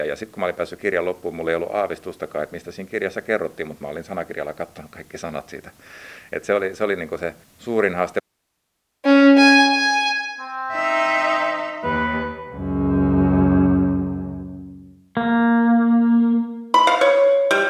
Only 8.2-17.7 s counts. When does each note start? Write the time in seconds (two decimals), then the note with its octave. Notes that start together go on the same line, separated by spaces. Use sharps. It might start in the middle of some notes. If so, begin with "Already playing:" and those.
9.05 C#4
9.38 G#5
9.75 G#5
10.40 C4
10.72 D#4 E5
11.84 D#2 B4
12.51 C#2 F#2
15.17 A#3
16.74 B5
16.87 F5
17.01 C#5
17.51 G3